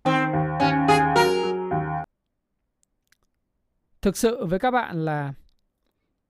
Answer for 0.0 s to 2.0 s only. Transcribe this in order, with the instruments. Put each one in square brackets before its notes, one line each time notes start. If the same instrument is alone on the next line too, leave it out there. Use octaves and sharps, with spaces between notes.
[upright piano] D#3 [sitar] C4
[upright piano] D#2
[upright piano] D#2 [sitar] C#4
[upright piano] D#2 [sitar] G#4
[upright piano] F#3 [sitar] A#4
[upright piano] F#3
D#2